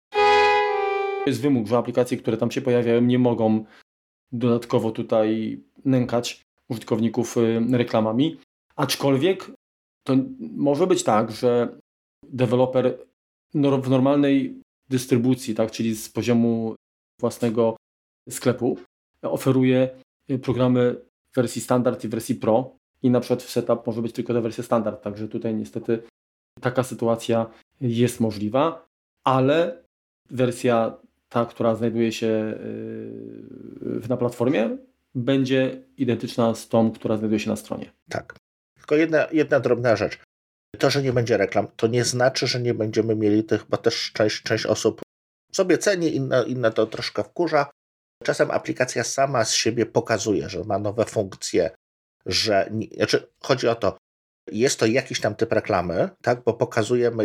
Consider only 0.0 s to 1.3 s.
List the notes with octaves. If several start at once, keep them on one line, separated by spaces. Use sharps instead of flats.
G#4 B4
G4